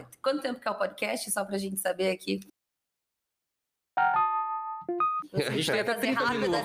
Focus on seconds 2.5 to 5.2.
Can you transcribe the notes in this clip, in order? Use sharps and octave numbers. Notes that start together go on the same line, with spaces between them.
F#5 G5 A#5 F6
A5 D#6
F4
D#6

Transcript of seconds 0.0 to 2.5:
quanto tempo que é o podcast? Só pra gente saber aqui.